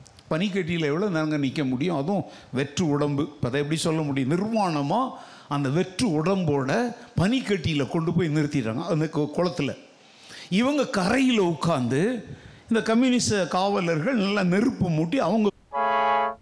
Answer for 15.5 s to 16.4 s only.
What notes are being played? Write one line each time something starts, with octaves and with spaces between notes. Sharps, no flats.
A3 G#4 C#5 F5 G#5 B5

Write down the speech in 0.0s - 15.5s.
பனிக்கட்டியில் எவ்வளோ நாங்கள் நிற்க முடியும்? அதுவும் வெற்று உடம்பு. இப்போ அதை எப்படி சொல்ல முடியும்? நிர்வாணமாக அந்த வெற்று உடம்போட பனிக்கட்டியில் கொண்டு போய் நிறுத்திட்டாங்க. அந்த கு- குளத்துல. இவங்க கரையில் உட்காந்து இந்த கம்யூனிஸ்ட காவலர்கள் நல்லா நெருப்பு மூட்டி அவங்க